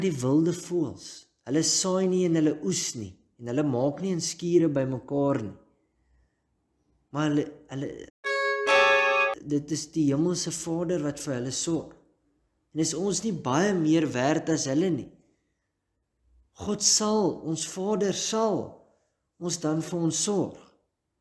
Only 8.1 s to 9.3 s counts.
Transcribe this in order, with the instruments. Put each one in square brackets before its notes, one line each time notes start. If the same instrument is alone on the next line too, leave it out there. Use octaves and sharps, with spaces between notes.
[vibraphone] G#4 [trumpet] C#5
[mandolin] G4 A4 E5 [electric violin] C#5 [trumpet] D#6